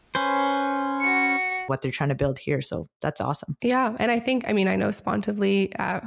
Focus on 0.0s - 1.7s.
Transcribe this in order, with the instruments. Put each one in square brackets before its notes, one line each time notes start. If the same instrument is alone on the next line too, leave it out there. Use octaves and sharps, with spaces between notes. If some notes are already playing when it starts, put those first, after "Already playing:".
[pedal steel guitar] C#4 B4 C5
[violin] F#4 C#7